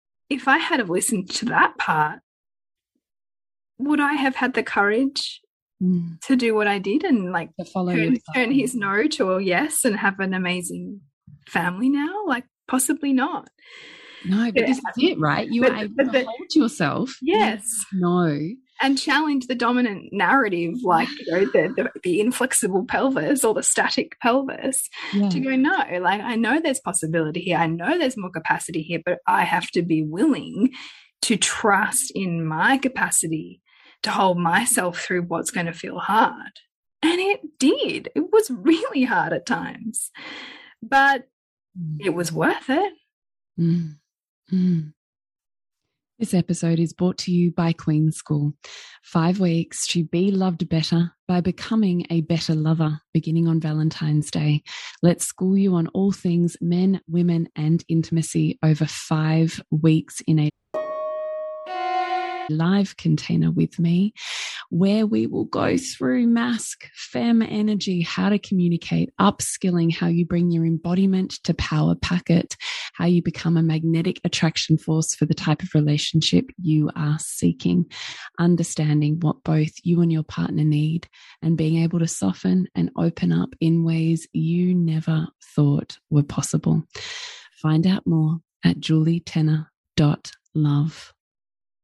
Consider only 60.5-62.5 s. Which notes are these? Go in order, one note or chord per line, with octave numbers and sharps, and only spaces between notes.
D#5 C#6
F4 F#4